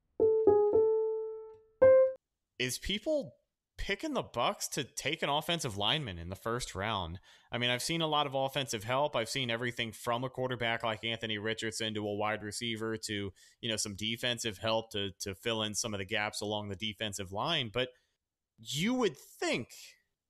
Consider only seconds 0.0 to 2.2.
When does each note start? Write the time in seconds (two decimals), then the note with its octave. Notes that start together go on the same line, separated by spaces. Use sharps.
0.20 A4
0.47 G#4
0.73 A4
1.82 C5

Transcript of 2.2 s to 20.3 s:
is people picking the Bucs to take an offensive lineman in the first round. I mean, I've seen a lot of offensive help. I've seen everything from a quarterback like Anthony Richardson to a wide receiver to, you know, some defensive help to to fill in some of the gaps along the defensive line, but you would think